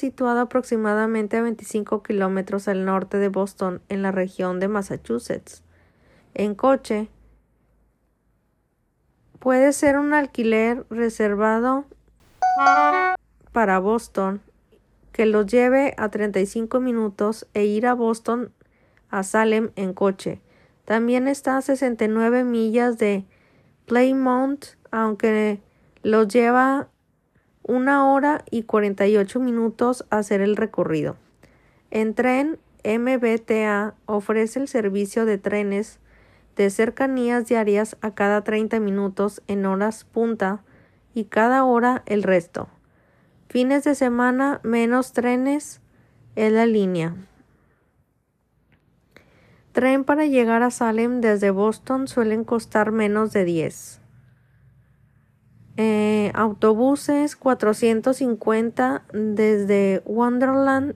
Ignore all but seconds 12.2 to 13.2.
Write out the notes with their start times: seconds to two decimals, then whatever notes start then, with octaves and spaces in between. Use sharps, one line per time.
12.42 F#5
12.58 C#4
12.66 F#5
12.75 D4
12.92 F#4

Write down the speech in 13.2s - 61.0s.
para Boston que los lleve a 35 minutos e ir a Boston a Salem en coche. También está a 69 millas de Plymouth, aunque los lleva una hora y 48 minutos hacer el recorrido. En tren MBTA ofrece el servicio de trenes de cercanías diarias a cada 30 minutos en horas punta y cada hora el resto. Fines de semana menos trenes en la línea. Tren para llegar a Salem desde Boston suelen costar menos de 10. Eh, autobuses 450 desde Wonderland